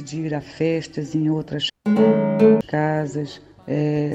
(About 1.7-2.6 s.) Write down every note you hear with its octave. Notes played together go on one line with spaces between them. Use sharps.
G#3
F#2 D#3 G#3 A3
A3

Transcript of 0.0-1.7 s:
de ir a festas em outras